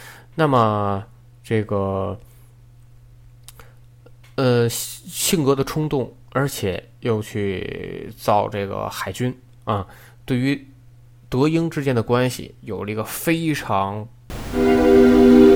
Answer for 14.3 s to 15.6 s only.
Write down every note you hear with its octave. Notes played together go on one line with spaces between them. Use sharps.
B3 D#4 G4 B4 F5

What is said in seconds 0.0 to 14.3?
那么，这个，呃，性格的冲动，而且又去造这个海军啊，对于。德英之间的关系有了一个非常